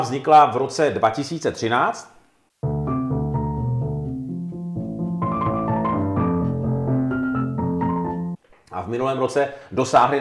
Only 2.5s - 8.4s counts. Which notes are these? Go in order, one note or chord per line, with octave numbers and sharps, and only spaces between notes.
D2
C3 D6
D2
D2 A#5
E1
D2
C3
F3
F3
A1
F3
A1 C6
D6
C6
A1
D6
A1 A5
A#5
C6
G2
F2 D6
F1
F1
C3
C3 F6
F6
F1 E6
F2 A#5
F2 A#5
C6
A#5
F3 A5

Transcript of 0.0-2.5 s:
vznikla v roce 2013